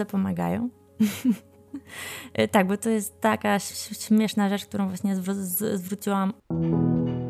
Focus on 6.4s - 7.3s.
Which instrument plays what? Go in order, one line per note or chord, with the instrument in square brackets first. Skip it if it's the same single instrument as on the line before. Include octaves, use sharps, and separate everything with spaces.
[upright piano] E2
B2 G#3 B3
B2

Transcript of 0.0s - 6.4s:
pomagają. E, tak, bo to jest taka śmieszna rzecz, którą właśnie zwróciłam